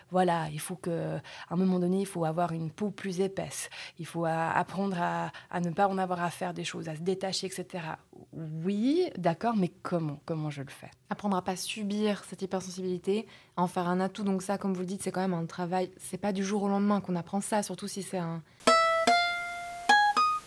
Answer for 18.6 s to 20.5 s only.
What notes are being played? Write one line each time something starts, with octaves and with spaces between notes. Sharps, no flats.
E5
F5
G#5
D#6